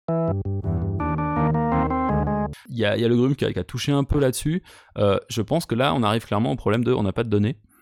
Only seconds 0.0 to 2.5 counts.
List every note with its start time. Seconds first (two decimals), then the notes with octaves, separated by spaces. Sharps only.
0.08 E3
0.28 G2
0.45 G2
0.64 E2 G2 E3
0.82 G2
1.00 D#2 D#3 D4
1.18 D4
1.36 D#2 D#3 A#3
1.54 A#3
1.72 D#2 D#3 C4
1.90 C4
2.08 D2 D3 G#3
2.27 G#3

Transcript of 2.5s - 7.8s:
Il y a y a le Grum qui a, qui a touché un peu là-dessus. Euh, je pense que là on arrive clairement au problème de on n'a pas de données.